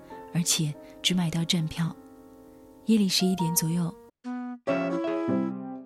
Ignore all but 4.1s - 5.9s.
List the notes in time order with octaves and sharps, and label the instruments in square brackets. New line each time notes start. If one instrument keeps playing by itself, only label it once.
[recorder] B3
[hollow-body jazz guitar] F3 C#4 G4 [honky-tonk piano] C#5 [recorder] E5
[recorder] E4
[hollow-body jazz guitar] G#4 E5
[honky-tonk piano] C3 G3 C4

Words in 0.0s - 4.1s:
而且只买到站票。夜里十一点左右